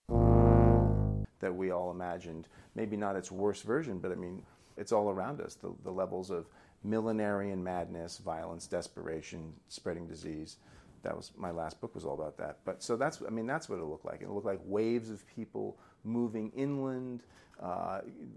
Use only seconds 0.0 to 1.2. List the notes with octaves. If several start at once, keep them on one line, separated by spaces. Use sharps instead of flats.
G#1 A#2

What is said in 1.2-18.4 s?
that we all imagined. Maybe not its worst version, but I mean, it's all around us. The, the levels of millenarian madness, violence, desperation, spreading disease. That was my last book was all about that. But so that's I mean that's what it looked like. It looked like waves of people moving inland. Uh,